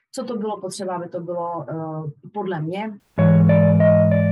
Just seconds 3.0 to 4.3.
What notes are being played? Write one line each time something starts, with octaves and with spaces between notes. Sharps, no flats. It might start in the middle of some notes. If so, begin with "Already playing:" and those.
G#2 E3 C#5
D5
D#5
D5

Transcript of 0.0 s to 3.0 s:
co to bylo potřeba, aby to bylo uh, podle mě.